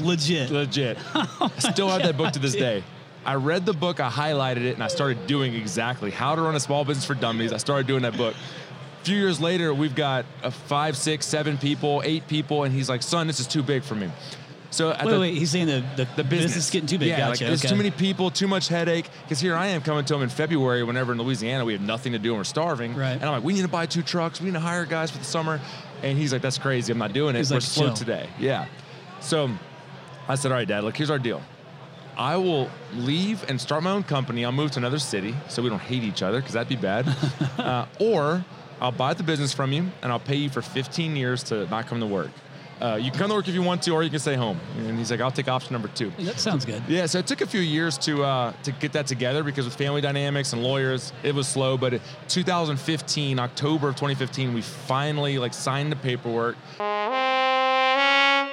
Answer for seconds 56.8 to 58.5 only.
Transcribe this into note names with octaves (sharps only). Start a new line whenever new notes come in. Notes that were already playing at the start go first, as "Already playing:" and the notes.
Already playing: G#3
C4
C#4